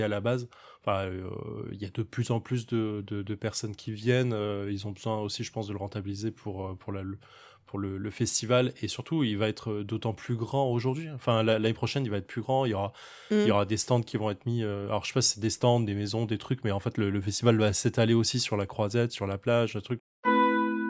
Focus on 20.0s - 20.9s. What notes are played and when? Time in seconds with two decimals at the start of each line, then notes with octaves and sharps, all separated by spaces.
20.25 A3 C4 E4 B4